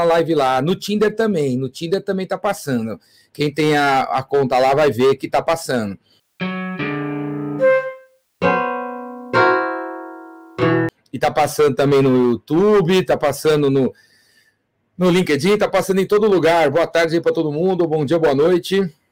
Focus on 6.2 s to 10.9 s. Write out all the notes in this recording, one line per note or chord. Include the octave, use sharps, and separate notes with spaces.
F#3
D3 G#3
C5
B3 C#4 C5
E4 F#4 A#4 C5
B2 E3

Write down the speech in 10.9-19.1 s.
E tá passando também no YouTube, tá passando no, no LinkedIn, tá passando em todo lugar. Boa tarde aí para todo mundo, bom dia, boa noite.